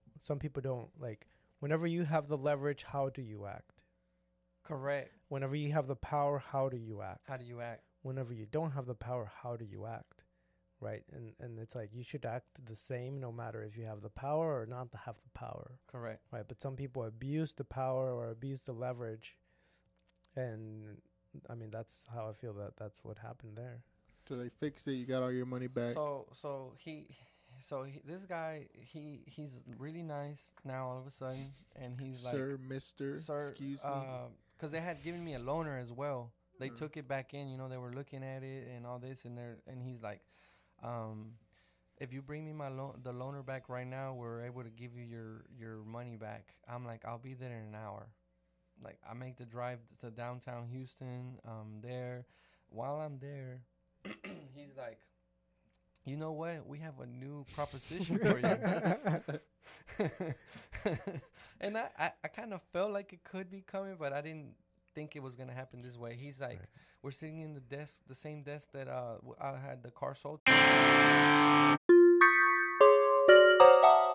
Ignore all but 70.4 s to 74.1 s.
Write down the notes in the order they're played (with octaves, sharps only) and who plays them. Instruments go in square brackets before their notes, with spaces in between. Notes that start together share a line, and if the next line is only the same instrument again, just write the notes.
[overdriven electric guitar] D3 C4
[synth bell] F4
C#6 D#6 G6 A6 B6 C#7
G#4 C#5 C6 D6
F#4 D5 F6 A#6 F#7
C5 C#5 F#5 A#5 D6 D#6
E5 F#5 A5 D#6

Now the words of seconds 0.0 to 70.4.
Some people don't like. Whenever you have the leverage, how do you act? Correct. Whenever you have the power, how do you act? How do you act? Whenever you don't have the power, how do you act? Right, and and it's like you should act the same no matter if you have the power or not to have the power. Correct. right? But some people abuse the power or abuse the leverage, and I mean that's how I feel that that's what happened there. So they fixed it. You got all your money back. So so he, so he, this guy he he's really nice now all of a sudden, and he's like Sir, Mister, sir, excuse me. Uh, because they had given me a loaner as well. They Mm. took it back in. You know, they were looking at it and all this, and they're and he's like, um, if you bring me my loan, the loaner back right now, we're able to give you your your money back. I'm like, I'll be there in an hour. Like I make the drive to downtown Houston. Um, there, while I'm there, he's like, you know what? We have a new proposition for you. and I, I, I kind of felt like it could be coming, but I didn't think it was gonna happen this way. He's like, Right. we're sitting in the desk, the same desk that uh I had the car sold